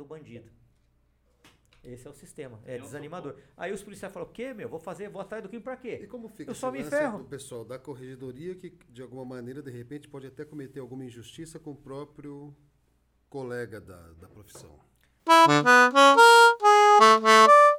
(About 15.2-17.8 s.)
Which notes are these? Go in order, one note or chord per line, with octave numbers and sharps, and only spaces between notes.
E4
D3
B3
C#4
A#4
G#4
A3
A3
D5